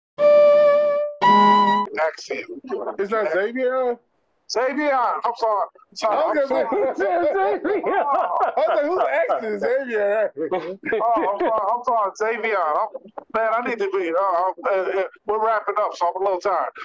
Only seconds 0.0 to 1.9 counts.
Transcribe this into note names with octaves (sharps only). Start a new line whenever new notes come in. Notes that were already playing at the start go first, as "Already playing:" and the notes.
D5
G#3 B5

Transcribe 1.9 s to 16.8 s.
Axiom. Is that Xavion? Xavion, I'm sorry. sorry I was going to say Xavion. I was like, who's Axiom? Xavion. oh, I'm sorry. I'm sorry. Xavion. I'm, man, I need to be. Uh, uh, we're wrapping up, so I'm a little tired.